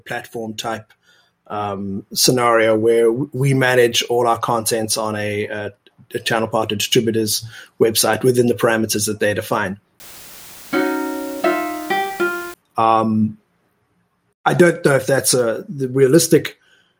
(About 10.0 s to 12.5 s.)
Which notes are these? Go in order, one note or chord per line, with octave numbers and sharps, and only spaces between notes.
C#4 D#4 F#4
D#4 F4 E5
G4
F4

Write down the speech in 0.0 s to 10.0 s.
platform type um, scenario where we manage all our contents on a, a, a channel partner distributor's website within the parameters that they define.